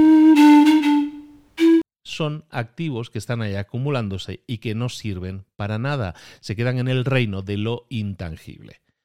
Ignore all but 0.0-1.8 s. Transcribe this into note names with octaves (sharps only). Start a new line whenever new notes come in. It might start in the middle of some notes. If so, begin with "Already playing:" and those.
Already playing: D#4
D4
D#4
D4
E4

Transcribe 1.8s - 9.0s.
son activos que están ahí acumulándose y que no sirven para nada, se quedan en el reino de lo intangible.